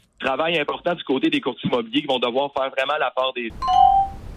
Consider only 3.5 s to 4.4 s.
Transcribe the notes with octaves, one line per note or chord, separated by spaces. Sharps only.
C6
F#5
G5